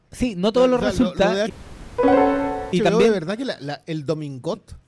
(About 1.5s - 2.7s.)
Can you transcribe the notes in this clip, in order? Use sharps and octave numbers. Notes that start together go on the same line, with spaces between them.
C#4 A4 B4 C5 F#5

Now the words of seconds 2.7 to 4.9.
y también, de verdad que el domingot,